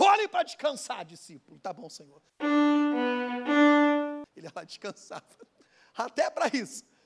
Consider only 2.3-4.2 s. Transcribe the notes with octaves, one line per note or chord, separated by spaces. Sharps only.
D4
B3
D4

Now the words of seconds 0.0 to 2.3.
Vou ali para descansar, discípulo. Tá bom, Senhor.